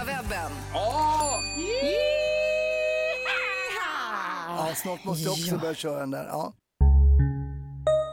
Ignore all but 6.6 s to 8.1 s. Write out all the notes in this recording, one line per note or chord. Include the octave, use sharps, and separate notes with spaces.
C#2
C#3
D#5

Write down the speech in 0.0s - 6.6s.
webben. Ja! Ja, snart måste jag också börja köra den där. Ja.